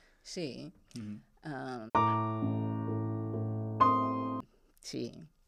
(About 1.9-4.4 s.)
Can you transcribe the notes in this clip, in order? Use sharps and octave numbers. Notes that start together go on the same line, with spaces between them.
A2 A#5 D6
A1
A2
A2
C4 C6 D#6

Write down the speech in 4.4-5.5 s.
uh, sí.